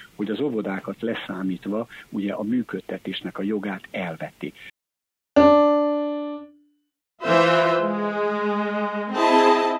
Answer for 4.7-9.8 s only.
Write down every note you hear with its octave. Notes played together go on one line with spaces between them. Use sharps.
D4
E3 F4 C5 E5
G#3
C4 E4 G#4 D#5 A5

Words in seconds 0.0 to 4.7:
hogy az óvodákat leszámítva ugye a működtetésnek a jogát elvették.